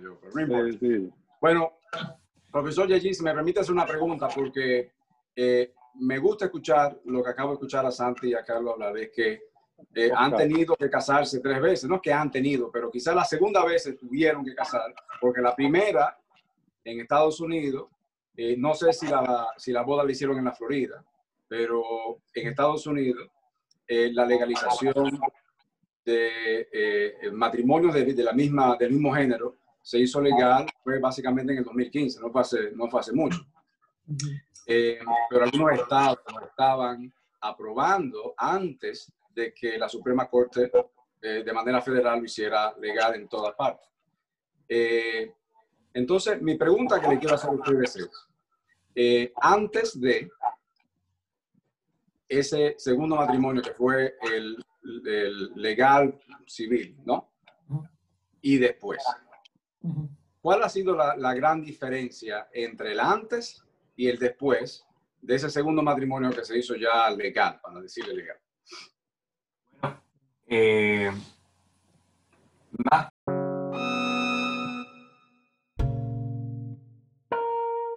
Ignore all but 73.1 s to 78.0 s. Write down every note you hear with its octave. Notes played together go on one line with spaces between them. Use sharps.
C#3 F#3
B3 D#6 E6
A#2 C#3
A#4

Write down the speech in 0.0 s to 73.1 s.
yo. Bueno, profesor Yeji, si me permite hacer una pregunta porque eh, me gusta escuchar lo que acabo de escuchar a Santi y a Carlos hablar, es que eh, han tenido que casarse tres veces, no que han tenido, pero quizás la segunda vez se tuvieron que casar, porque la primera en Estados Unidos eh, no sé si la, si la boda la hicieron en la Florida, pero en Estados Unidos eh, la legalización de matrimonios de, de, la misma, del mismo género se hizo legal fue básicamente en el 2015, no fue hace, no fue hace mucho. pero algunos estados estaban aprobando antes de que la Suprema Corte de manera federal lo hiciera legal en todas partes. entonces, mi pregunta que le quiero hacer a ustedes es, eh, antes de ese segundo matrimonio que fue el, legal civil, ¿no? Y después. ¿Cuál ha sido la, gran diferencia entre el antes y el después de ese segundo matrimonio que se hizo ya legal, para decirle legal? Eh, más